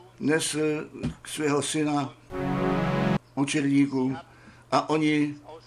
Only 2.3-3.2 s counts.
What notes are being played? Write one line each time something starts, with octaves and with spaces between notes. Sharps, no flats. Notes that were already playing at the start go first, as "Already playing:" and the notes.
Already playing: C#3 F#3
E3 G#3
E3 G#3